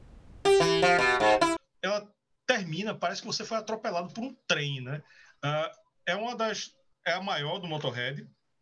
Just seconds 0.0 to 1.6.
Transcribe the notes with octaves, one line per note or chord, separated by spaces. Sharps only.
G4
E3
F3
B2
G#2
E4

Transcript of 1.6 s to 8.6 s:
ela termina, parece que você foi atropelado por um trem, né? Uh, é uma das, é a maior do Motorhead,